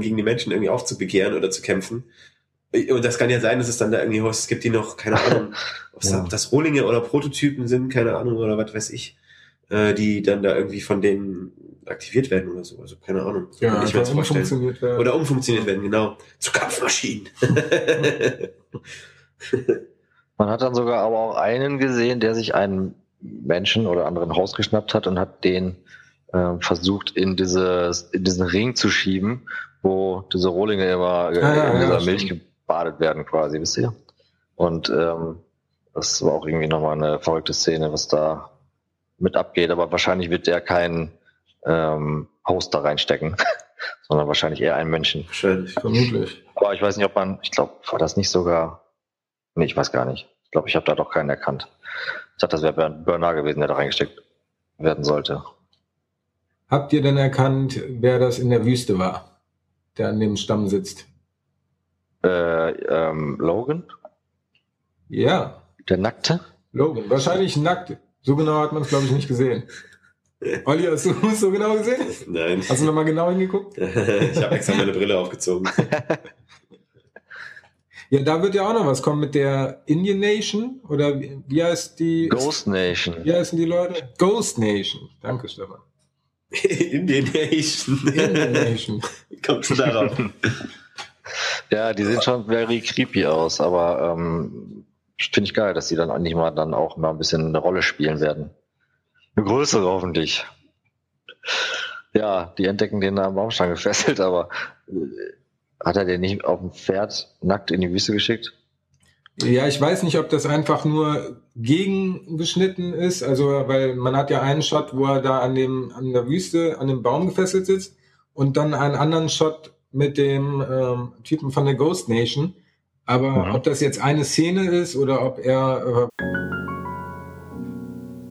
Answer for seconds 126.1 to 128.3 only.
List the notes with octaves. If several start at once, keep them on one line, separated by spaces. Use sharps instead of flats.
F2 C#3 F#3 A#3 C#4 G#6
F#6
F6
C#6
B5
B2 F#3 A#3 C#4